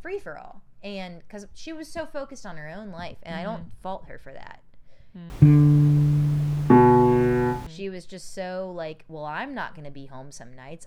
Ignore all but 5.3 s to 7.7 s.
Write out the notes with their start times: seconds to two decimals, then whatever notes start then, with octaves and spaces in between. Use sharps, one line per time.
5.42 D3
6.70 B2